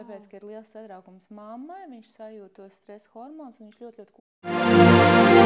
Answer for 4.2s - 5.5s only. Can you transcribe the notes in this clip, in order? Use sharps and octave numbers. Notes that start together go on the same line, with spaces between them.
G2 F3 A#3 F4 F5
G4 G5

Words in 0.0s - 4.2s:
Tāpēc, ka ir liels satraukums mammai, viņš sajūt tos stresa hormonus un viņš ļoti, ļoti